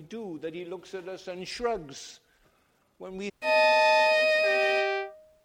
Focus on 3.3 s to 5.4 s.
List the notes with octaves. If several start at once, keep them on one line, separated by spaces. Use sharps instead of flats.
D#5 A5
G4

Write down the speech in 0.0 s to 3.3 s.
do, that He looks at us and shrugs when we